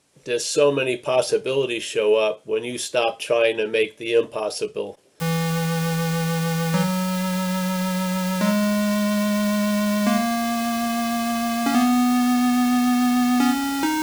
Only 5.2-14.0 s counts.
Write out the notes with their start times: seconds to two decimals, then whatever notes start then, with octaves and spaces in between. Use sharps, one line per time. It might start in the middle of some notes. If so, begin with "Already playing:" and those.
Already playing: E3
6.74 F#3
8.41 G#3
10.07 A#3
11.66 C#4
11.75 B3
13.40 C#4
13.83 D#4